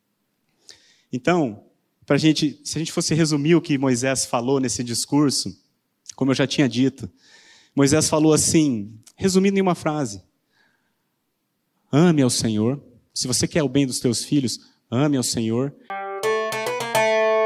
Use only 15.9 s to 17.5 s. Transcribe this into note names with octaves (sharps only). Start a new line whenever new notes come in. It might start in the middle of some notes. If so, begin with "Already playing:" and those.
Already playing: G3
A3
A3
B3
A#3
A3